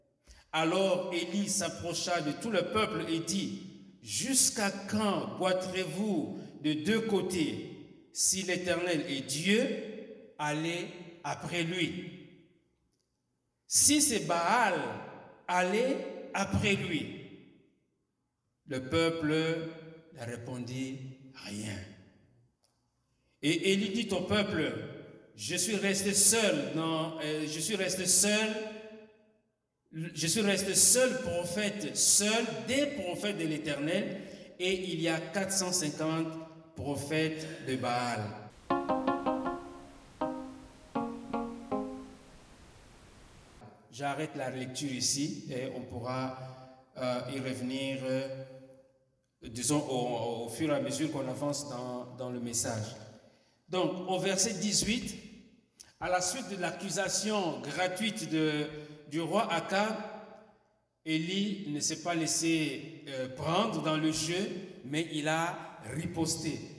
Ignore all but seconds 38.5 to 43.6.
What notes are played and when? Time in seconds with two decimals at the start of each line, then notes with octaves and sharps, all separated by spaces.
38.70 C#4 F4
38.89 C4 D#4
39.07 C#4 F4
39.26 C4 D#4
39.45 C#4 F4
40.21 C4 D#4
40.95 A#3 C#4
41.33 A#3 C#4
41.72 G#3 C4